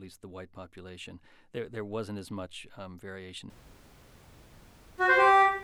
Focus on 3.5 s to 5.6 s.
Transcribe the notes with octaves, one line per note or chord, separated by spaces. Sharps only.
F#4
C5
G4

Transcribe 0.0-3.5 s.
least the white population. There, there wasn't as much um, variation